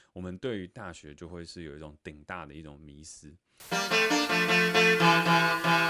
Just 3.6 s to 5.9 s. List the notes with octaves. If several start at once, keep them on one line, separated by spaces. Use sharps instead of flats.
G3 A#3
A3 C4
A#3 D4
F3 A3
F3 A3
F3 A3
C3 E3
C3 E3
C3 E3